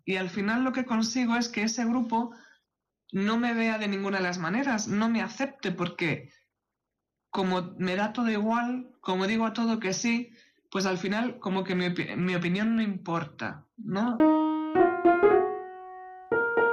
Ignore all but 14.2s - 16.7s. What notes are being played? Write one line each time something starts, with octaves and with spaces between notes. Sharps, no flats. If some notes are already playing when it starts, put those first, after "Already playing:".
Already playing: D#4
F#4
F4
F4
G#4
F#4
A#4
A#4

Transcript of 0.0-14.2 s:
Y al final lo que consigo es que ese grupo no me vea de ninguna de las maneras, no me acepte porque como me da todo igual, como digo a todo que sí, pues al final como que mi, mi, opinión no importa, ¿no?